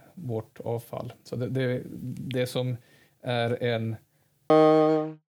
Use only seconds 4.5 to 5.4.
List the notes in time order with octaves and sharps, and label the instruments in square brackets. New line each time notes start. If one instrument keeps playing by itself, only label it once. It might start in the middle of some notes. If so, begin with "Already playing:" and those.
Already playing: [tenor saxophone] D#3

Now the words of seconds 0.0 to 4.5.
vårt avfall? Så det, det, det som är en